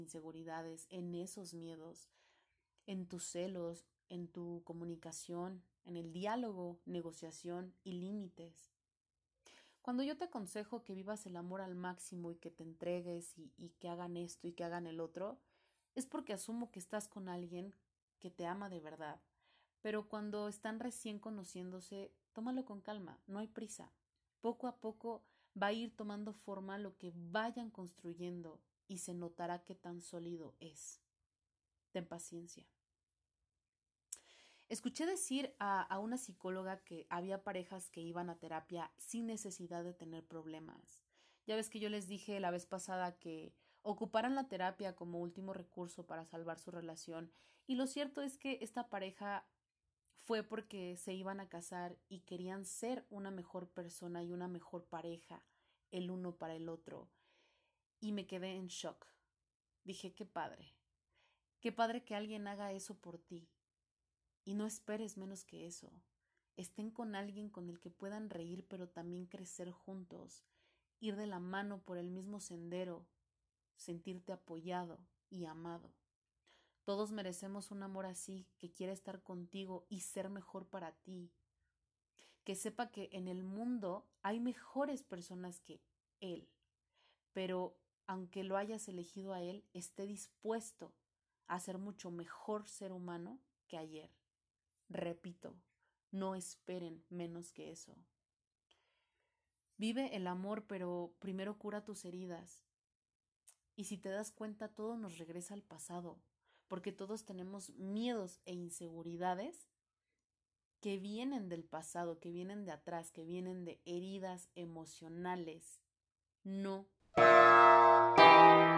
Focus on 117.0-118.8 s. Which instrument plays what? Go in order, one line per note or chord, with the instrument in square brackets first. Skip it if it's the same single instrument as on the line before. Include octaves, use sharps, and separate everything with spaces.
[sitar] A#2 [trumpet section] E5
[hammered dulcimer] E3 [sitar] G4 [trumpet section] D#5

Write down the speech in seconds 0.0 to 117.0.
inseguridades, en esos miedos, en tus celos, en tu comunicación, en el diálogo, negociación y límites. Cuando yo te aconsejo que vivas el amor al máximo y que te entregues y, y, que hagan esto y que hagan el otro, es porque asumo que estás con alguien que te ama de verdad. Pero cuando están recién conociéndose, tómalo con calma, no hay prisa. Poco a poco va a ir tomando forma lo que vayan construyendo y se notará qué tan sólido es. Ten paciencia. Escuché decir a, a, una psicóloga que había parejas que iban a terapia sin necesidad de tener problemas. Ya ves que yo les dije la vez pasada que ocuparan la terapia como último recurso para salvar su relación y lo cierto es que esta pareja fue porque se iban a casar y querían ser una mejor persona y una mejor pareja el uno para el otro. Y me quedé en shock. Dije, qué padre. Qué padre que alguien haga eso por ti. Y no esperes menos que eso. Estén con alguien con el que puedan reír pero también crecer juntos, ir de la mano por el mismo sendero, sentirte apoyado y amado. Todos merecemos un amor así, que quiera estar contigo y ser mejor para ti. Que sepa que en el mundo hay mejores personas que él. Pero aunque lo hayas elegido a él, esté dispuesto a ser mucho mejor ser humano que ayer. Repito, no esperen menos que eso. Vive el amor, pero primero cura tus heridas. Y si te das cuenta, todo nos regresa al pasado porque todos tenemos miedos e inseguridades que vienen del pasado, que vienen de atrás, que vienen de heridas emocionales no